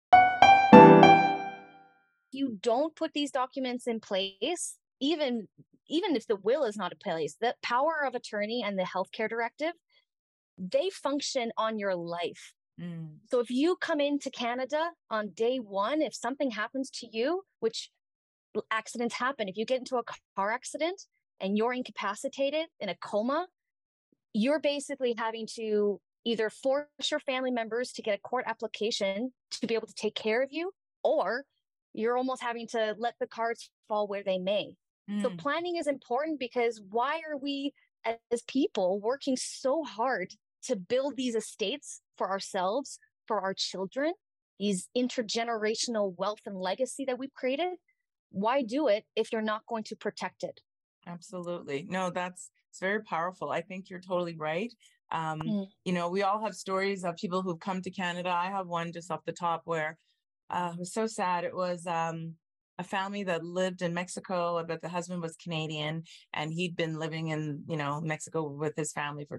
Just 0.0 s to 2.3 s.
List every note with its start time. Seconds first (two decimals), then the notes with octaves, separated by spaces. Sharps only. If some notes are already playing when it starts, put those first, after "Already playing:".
0.13 F#5
0.42 G5
0.72 E3 G3 B3 D4 A5
1.03 G5